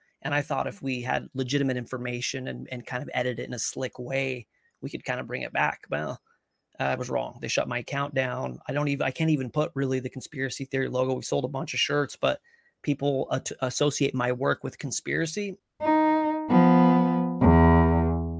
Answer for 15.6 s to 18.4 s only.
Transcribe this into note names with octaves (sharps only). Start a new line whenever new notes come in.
D#4
F3 B3
E2